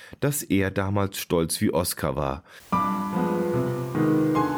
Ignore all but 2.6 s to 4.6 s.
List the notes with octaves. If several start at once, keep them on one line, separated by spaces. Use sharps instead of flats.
G2 B5 D6
F3 G#3 B3
C3
D#3 G#3 B3
D3 G#5 C6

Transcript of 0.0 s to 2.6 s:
dass er damals stolz wie Oskar war,